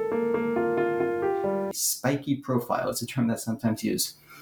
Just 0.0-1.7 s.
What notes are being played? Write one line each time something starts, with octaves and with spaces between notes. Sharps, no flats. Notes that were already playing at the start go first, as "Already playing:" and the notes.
Already playing: A#3 A4
A#3
A#3
F4
F4
F4
G4
G3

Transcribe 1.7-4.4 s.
spiky profile. It's a term that's sometimes used